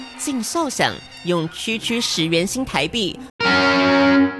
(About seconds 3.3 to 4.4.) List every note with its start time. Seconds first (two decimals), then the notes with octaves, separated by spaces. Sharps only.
3.41 C#4 A#4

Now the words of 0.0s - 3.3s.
竟笑想用区区十元新台币。